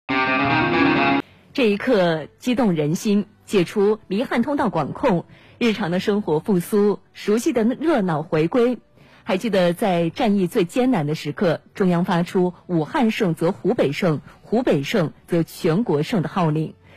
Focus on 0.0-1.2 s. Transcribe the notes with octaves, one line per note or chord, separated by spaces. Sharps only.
C3 C#4
C3 G#3
C#3
B2
D#3
F4
E3
C#4
D#3
C#3 G#3